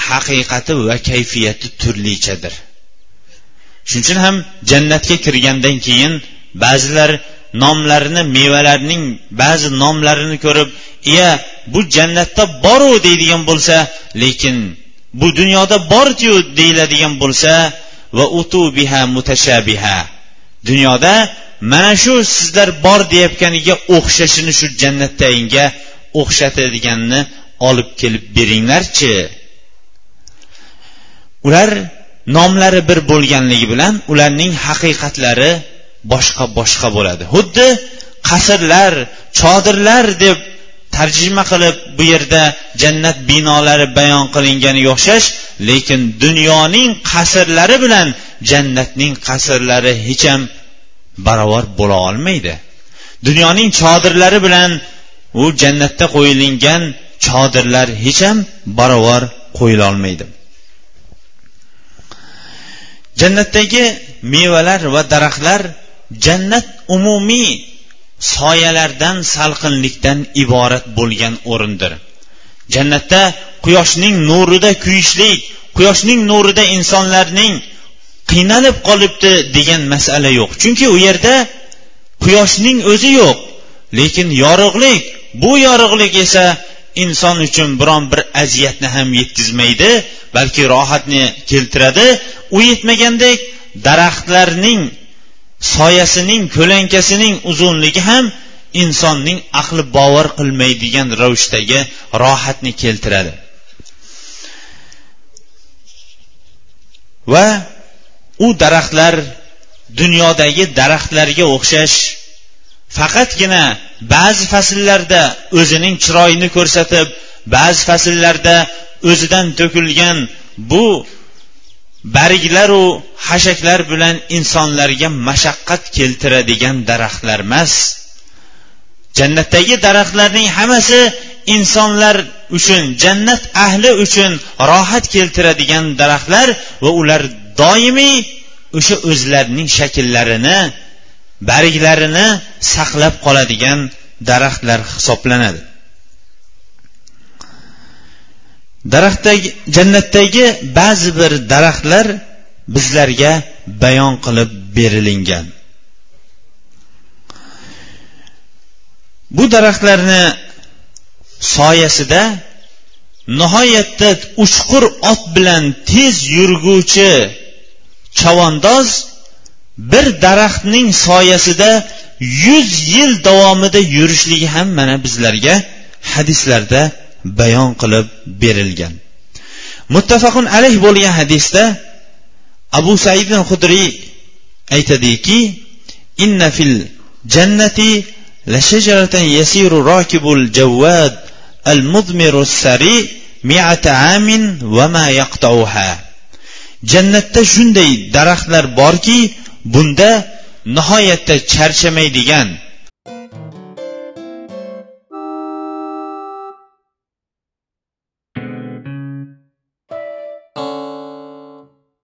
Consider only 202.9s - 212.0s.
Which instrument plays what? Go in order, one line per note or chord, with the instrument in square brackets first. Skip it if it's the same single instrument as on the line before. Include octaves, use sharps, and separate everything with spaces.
[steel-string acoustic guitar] A#3 B4 F5
A2 D#3
D3 F#3
D4 E4 C5 D5
A#3 C4 E4
G3 A3 C5 C#5
[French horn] D#4 [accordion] G4 E6
[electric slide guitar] B2 D3 G#3 B3 C4
C#3
[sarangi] D5 [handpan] E5
[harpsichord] D3 C#4